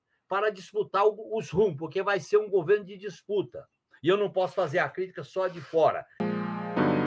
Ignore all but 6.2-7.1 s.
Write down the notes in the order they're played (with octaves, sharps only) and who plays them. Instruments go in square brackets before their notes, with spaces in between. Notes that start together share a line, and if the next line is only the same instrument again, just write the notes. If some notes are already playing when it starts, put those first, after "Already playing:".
Already playing: [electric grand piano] A#2 F3 G#3
G2 D3 F#3 B3 D#4